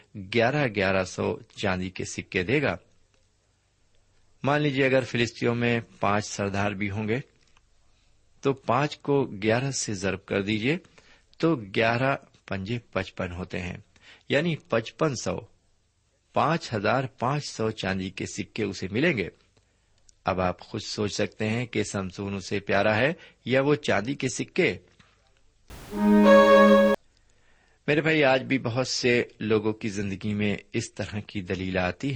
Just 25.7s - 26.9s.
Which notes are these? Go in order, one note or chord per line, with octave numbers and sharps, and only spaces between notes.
G#3 D#4
C#5